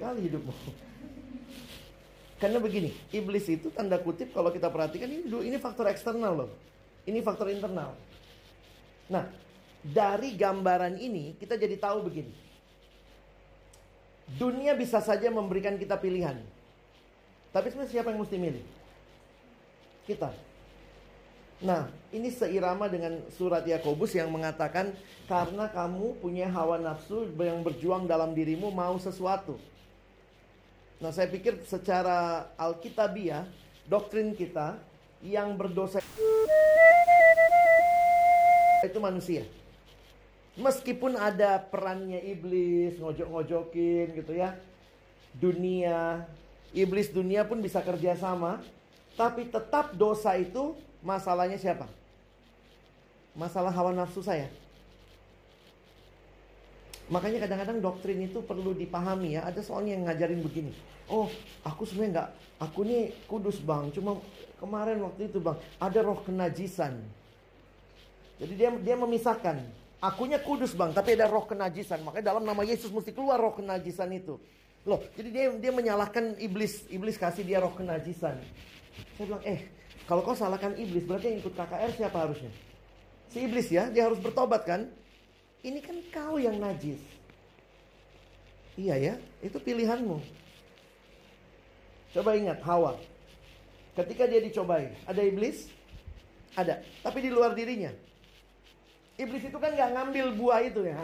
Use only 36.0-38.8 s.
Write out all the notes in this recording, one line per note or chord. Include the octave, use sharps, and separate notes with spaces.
A4
D#5
E5
F5
F5
E5
E5
F5
E5
F5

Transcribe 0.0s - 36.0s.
kali hidupmu. Karena begini, iblis itu tanda kutip kalau kita perhatikan ini ini faktor eksternal loh, ini faktor internal. Nah, dari gambaran ini kita jadi tahu begini, dunia bisa saja memberikan kita pilihan, tapi sebenarnya siapa yang mesti milih? Kita. Nah, ini seirama dengan surat Yakobus yang mengatakan karena kamu punya hawa nafsu yang berjuang dalam dirimu mau sesuatu. Nah, saya pikir secara alkitabiah, doktrin kita yang berdosa